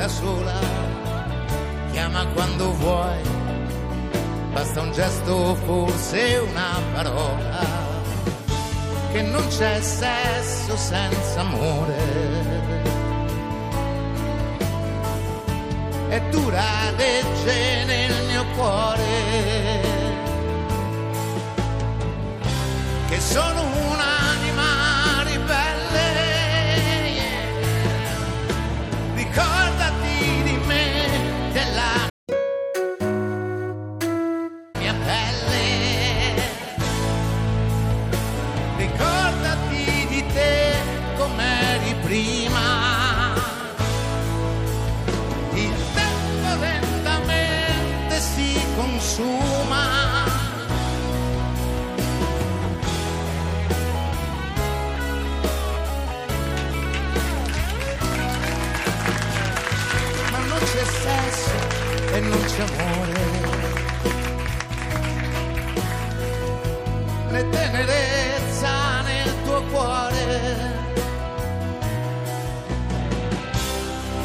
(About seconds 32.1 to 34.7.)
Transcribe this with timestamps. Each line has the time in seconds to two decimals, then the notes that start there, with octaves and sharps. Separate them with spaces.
32.29 B4 C#5
32.75 F#4
33.00 G#2 F#4
34.01 E4